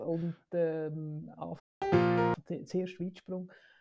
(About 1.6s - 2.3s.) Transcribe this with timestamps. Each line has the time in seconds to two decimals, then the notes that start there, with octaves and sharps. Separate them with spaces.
1.82 G4
1.92 A#2 F3 F4
2.17 A#4